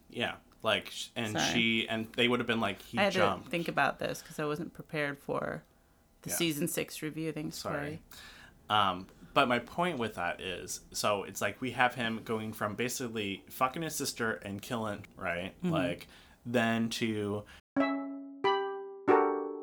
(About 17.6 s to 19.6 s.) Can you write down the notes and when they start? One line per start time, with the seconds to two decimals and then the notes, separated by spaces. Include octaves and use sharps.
17.77 C#4 E5
18.44 G4 B5
19.08 D4 F#4 G4 A4 A#4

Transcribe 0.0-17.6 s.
Yeah, like, and Sorry. she and they would have been like he I had jumped. to think about this because I wasn't prepared for the Yeah. season six review. Thanks, Sorry. Um, but my point with that is, so it's like we have him going from basically fucking his sister and killing, right? Mm-hmm. Like, then to